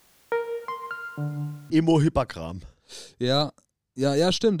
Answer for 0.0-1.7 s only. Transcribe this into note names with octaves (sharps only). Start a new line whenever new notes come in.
A#4
C6
F6
D3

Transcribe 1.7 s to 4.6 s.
Emo-Hyperkram. Ja, ja, ja, stimmt.